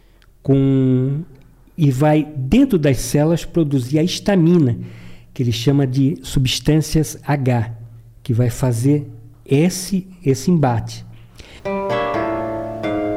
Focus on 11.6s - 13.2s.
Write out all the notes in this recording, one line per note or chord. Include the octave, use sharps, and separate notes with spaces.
G3
A#3 D4 C#5 E5
A2 F4 A4
G#2 F5